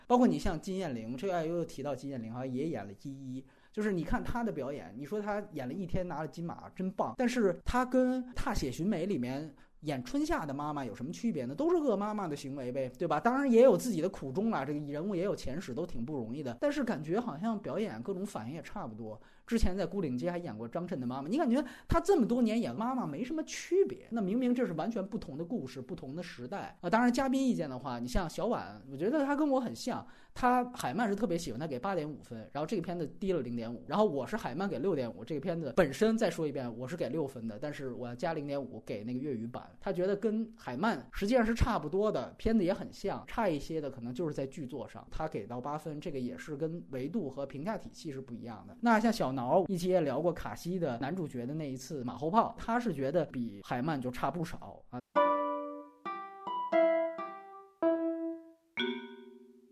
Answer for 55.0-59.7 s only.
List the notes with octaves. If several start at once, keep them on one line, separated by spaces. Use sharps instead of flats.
D4 B4 D5 B5
G4
B5
E4 E5 F5
G4
E4
A#3 B3 F#4 G4